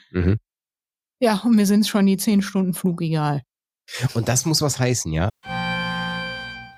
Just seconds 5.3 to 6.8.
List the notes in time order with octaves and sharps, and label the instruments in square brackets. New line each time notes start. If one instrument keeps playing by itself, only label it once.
[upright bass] D#1 B1 [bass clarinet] F3 [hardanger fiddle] G5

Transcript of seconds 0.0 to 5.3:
Mhm. Ja, und mir sind schon die zehn Stunden Flug egal. Und das muss was heißen, ja.